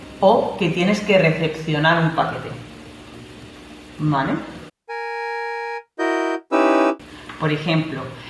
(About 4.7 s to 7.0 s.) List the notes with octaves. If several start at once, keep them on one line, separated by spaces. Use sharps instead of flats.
A#4 G#5
E4 F#4 A#4 D#5 G6
C#4 D#4 E4 G4 B4 E6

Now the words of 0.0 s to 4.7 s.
o que tienes que recepcionar un paquete, ¿vale?